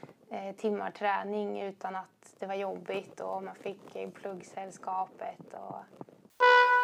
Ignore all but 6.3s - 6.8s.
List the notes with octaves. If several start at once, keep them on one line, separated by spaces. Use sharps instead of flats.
B4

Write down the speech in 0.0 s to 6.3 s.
eh, timmar träning utan att det var jobbigt och man fick eh, pluggsällskapet. Och,